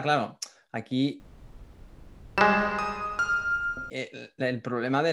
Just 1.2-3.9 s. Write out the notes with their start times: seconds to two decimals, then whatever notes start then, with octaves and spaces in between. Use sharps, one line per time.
2.38 G3 G#3 E7
2.79 D#6
3.19 F6